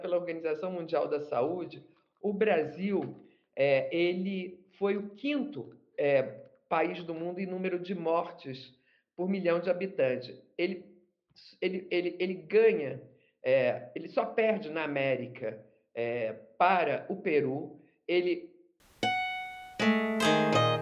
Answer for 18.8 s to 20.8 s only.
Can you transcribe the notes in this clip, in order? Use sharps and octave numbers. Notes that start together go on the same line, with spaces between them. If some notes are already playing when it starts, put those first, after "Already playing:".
F#5
G#3 A3
D#3 G#4 C5
A#2 D#5